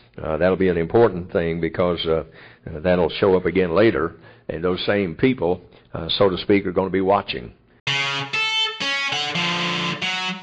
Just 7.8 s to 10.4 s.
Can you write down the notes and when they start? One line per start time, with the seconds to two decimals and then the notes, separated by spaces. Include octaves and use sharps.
7.87 C#3
8.34 A4
8.82 C#4
9.12 D3 F#5
9.35 D3 F3
10.02 F#3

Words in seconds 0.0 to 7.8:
Uh, that'll be an important thing because uh, that'll show up again later, and those same people, uh, so to speak, are going to be watching.